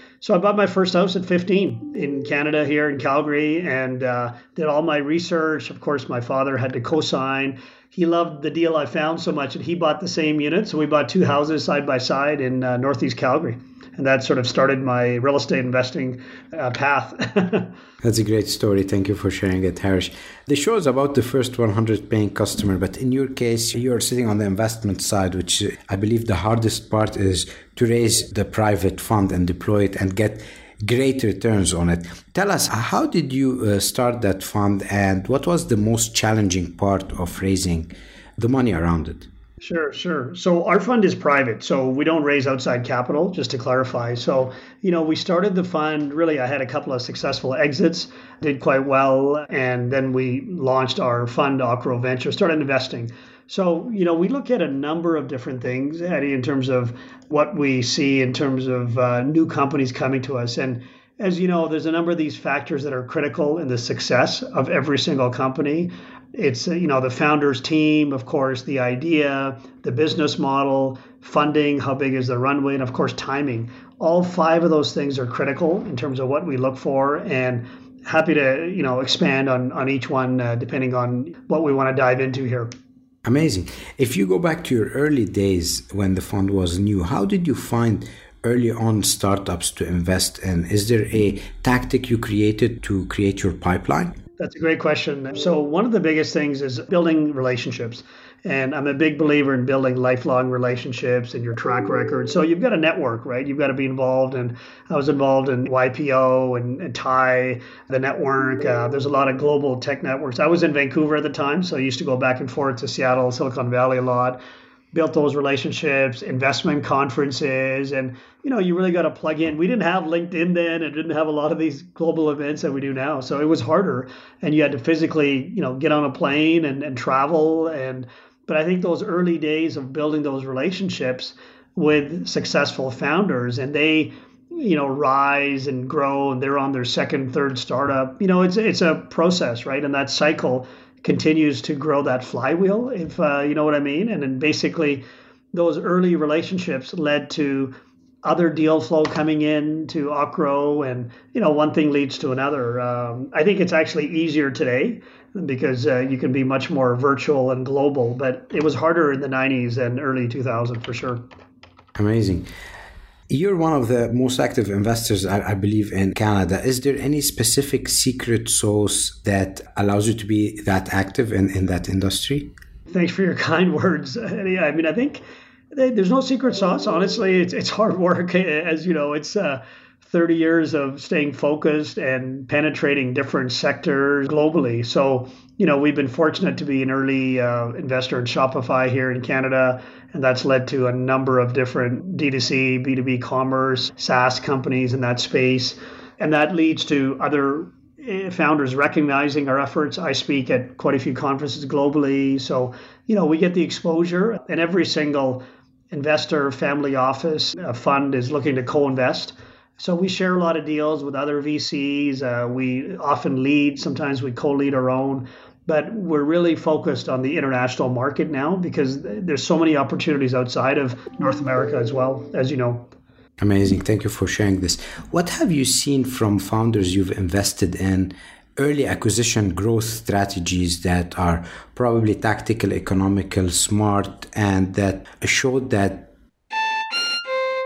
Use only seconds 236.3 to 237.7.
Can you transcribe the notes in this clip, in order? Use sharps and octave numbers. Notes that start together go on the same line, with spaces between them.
A5
F6
C5